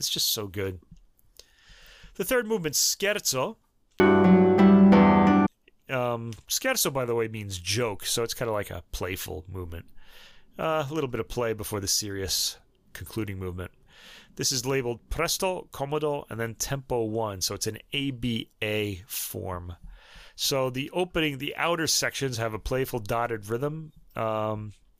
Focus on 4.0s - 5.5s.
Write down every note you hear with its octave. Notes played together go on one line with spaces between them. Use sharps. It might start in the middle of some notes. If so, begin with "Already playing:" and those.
Already playing: G2 D4 E4 F#4
F#3
G3 E4
E2 D4
D4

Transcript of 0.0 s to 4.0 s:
It's just so good. The third movement, scherzo.